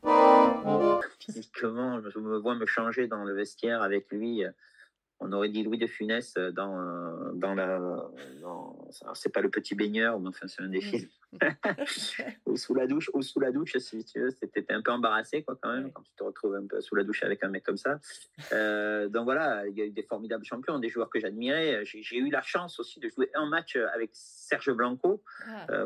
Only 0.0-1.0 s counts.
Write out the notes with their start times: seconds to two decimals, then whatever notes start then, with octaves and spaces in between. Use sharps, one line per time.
0.05 A#3 C4 D#4 B4 D5
0.63 D3 G#3 C4
0.79 G#3 F4 D5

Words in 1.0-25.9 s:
physiquement. Je me vois me changer dans le vestiaire avec lui. On aurait dit Louis de Funès dans, euh, dans la. dans- c'est pas le petit baigneur, mais enfin, c'est un des Mm. films. ou sous la douche, ou sous la douche, si tu veux. C'était un peu embarrassé, quoi, quand même, quand tu te retrouves un peu sous la douche avec un mec comme ça. Euh, donc voilà, il y a eu des formidables champions, des joueurs que j'admirais. J'ai j'ai eu la chance aussi de jouer un match avec Serge Blanco Ah, euh,